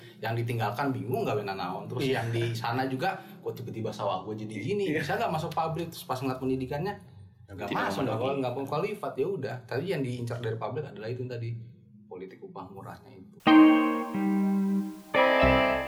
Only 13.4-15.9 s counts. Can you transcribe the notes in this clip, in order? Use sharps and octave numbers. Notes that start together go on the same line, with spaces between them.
A#3 D#4 C5 C#5 G5 C6
G3
C4 E4 A4 D5 D#5 G#5
C2 E5 E7